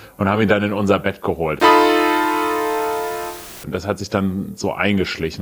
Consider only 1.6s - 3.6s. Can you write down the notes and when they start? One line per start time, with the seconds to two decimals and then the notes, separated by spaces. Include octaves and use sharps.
1.61 D#4 F4 A4 B5 D#6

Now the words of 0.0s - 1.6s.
und haben ihn dann in unser Bett geholt.